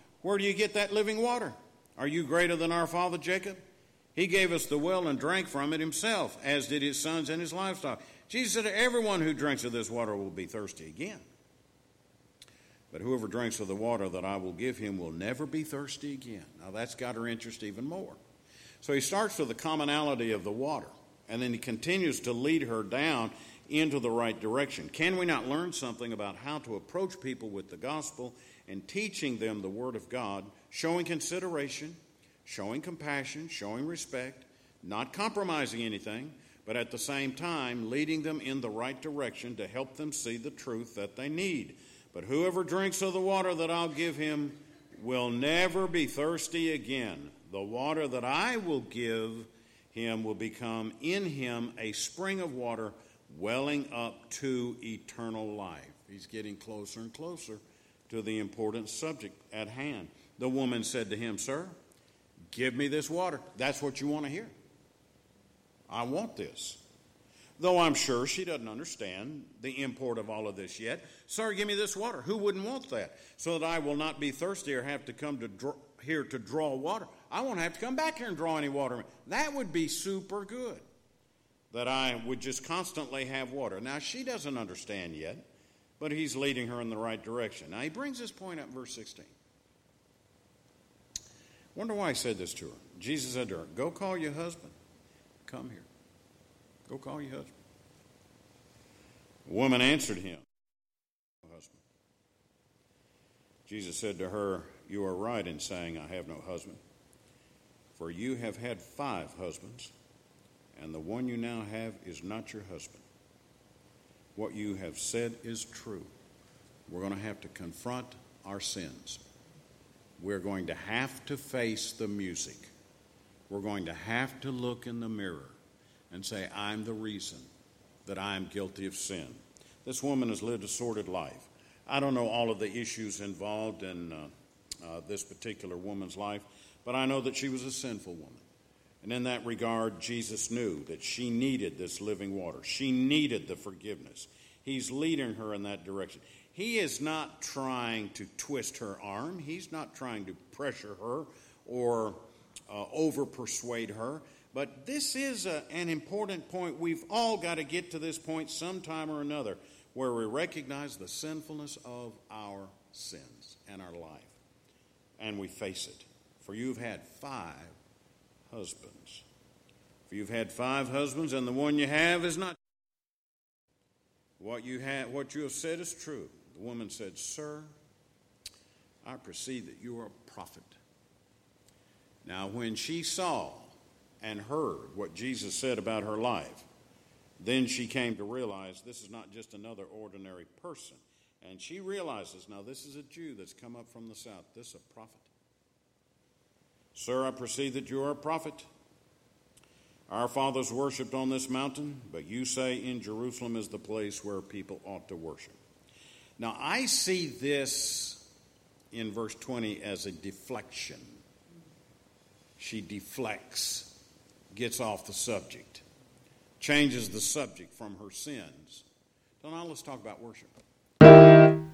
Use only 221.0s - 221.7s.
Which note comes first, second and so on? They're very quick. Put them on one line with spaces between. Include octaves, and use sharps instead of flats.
D#3 E4 G4